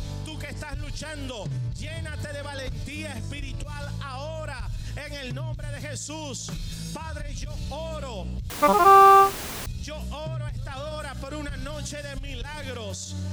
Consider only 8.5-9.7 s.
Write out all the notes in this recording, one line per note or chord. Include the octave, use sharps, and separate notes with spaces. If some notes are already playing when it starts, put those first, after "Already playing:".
D4
G3
G#4
F4
G4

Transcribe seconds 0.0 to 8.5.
tú que estás luchando, llénate de valentía espiritual ahora en el nombre de Jesús. Padre, yo oro,